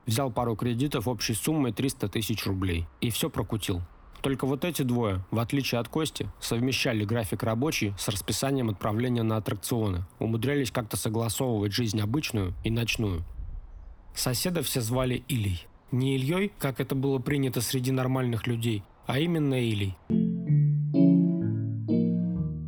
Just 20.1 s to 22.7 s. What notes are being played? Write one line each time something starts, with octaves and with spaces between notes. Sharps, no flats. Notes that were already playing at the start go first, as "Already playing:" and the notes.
Already playing: D2 C3 F3 A3
D3
F3 G#3 C#4 E4
A2
F3 A#3 D#4
D#2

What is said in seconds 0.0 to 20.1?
Взял пару кредитов общей суммой 300 тысяч рублей. И все прокутил. Только вот эти двое, в отличие от Кости, совмещали график рабочий с расписанием отправления на аттракционы, умудрялись как-то согласовывать жизнь обычную и ночную. Соседа все звали Илей. Не Ильей, как это было принято среди нормальных людей, а именно Илей.